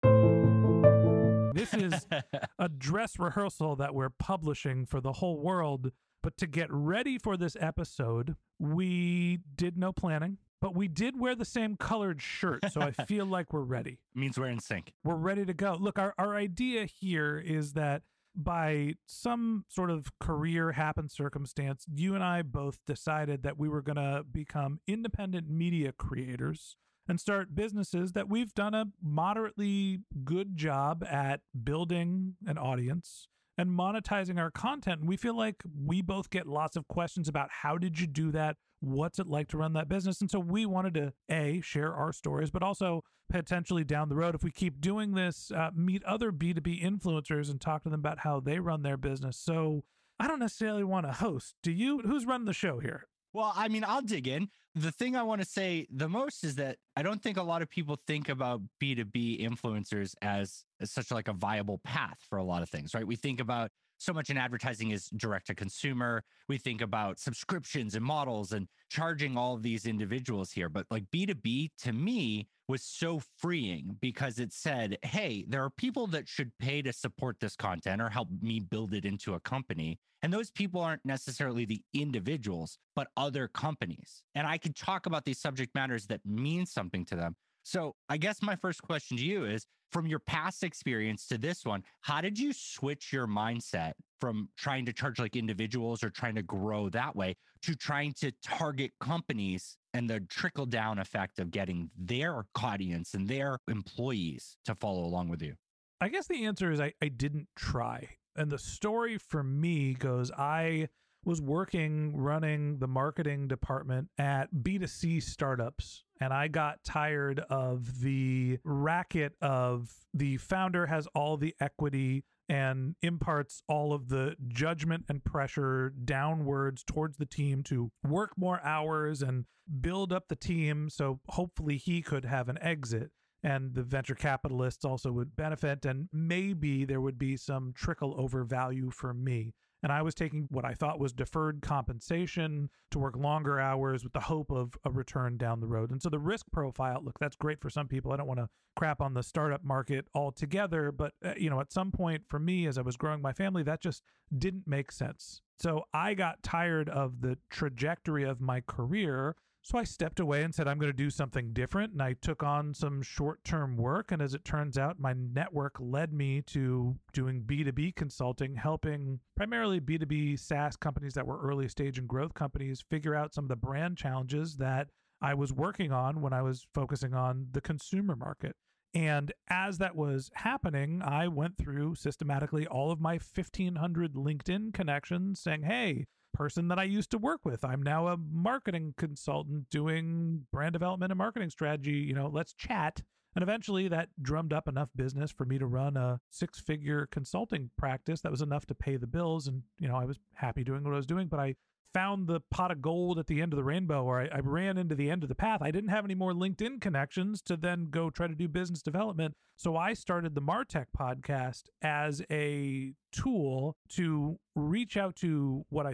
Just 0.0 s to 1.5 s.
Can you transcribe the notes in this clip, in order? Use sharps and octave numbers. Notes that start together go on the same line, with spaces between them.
A2 C5
E3 A3
A2
E3 A3
A2 D5
E3 A3
A2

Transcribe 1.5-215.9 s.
This is a dress rehearsal that we're publishing for the whole world. But to get ready for this episode, we did no planning, but we did wear the same colored shirt. So I feel like we're ready. means we're in sync. We're ready to go. Look, our, our idea here is that by some sort of career happen circumstance, you and I both decided that we were going to become independent media creators and start businesses that we've done a moderately good job at building an audience and monetizing our content. And we feel like we both get lots of questions about how did you do that? What's it like to run that business? And so we wanted to A, share our stories, but also potentially down the road, if we keep doing this, uh, meet other B2B influencers and talk to them about how they run their business. So I don't necessarily want to host. Do you? Who's running the show here? Well, I mean, I'll dig in. The thing I want to say the most is that I don't think a lot of people think about B2B influencers as, as such like a viable path for a lot of things, right? We think about so much in advertising is direct to consumer. We think about subscriptions and models and charging all of these individuals here. But like B2B to me was so freeing because it said, hey, there are people that should pay to support this content or help me build it into a company. And those people aren't necessarily the individuals, but other companies. And I can talk about these subject matters that mean something to them. So, I guess my first question to you is from your past experience to this one, how did you switch your mindset from trying to charge like individuals or trying to grow that way to trying to target companies and the trickle down effect of getting their audience and their employees to follow along with you? I guess the answer is I, I didn't try. And the story for me goes I was working running the marketing department at B2C startups. And I got tired of the racket of the founder has all the equity and imparts all of the judgment and pressure downwards towards the team to work more hours and build up the team. So hopefully he could have an exit and the venture capitalists also would benefit and maybe there would be some trickle over value for me and I was taking what I thought was deferred compensation to work longer hours with the hope of a return down the road. And so the risk profile, look, that's great for some people. I don't want to crap on the startup market altogether, but uh, you know, at some point for me as I was growing my family, that just didn't make sense. So I got tired of the trajectory of my career So I stepped away and said, I'm going to do something different. And I took on some short term work. And as it turns out, my network led me to doing B2B consulting, helping primarily B2B SaaS companies that were early stage and growth companies figure out some of the brand challenges that I was working on when I was focusing on the consumer market. And as that was happening, I went through systematically all of my 1500 LinkedIn connections saying, Hey, person that I used to work with. I'm now a marketing consultant doing brand development and marketing strategy. You know, let's chat. And eventually that drummed up enough business for me to run a six figure consulting practice that was enough to pay the bills. And, you know, I was happy doing what I was doing, but I found the pot of gold at the end of the rainbow or I, I, ran into the end of the path. I didn't have any more LinkedIn connections to then go try to do business development. So I started the Martech podcast as a tool to reach out to what I